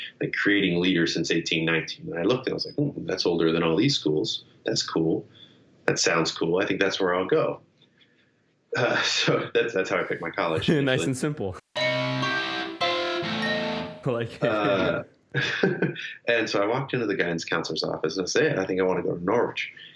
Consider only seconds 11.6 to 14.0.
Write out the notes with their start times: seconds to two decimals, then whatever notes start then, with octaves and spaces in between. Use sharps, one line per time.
11.77 C3 D#5 B5 C#7
12.22 E4 G4 C#6
12.81 F4 C5 E5 F5 C6
13.23 E2 A3
13.42 D#5 A#6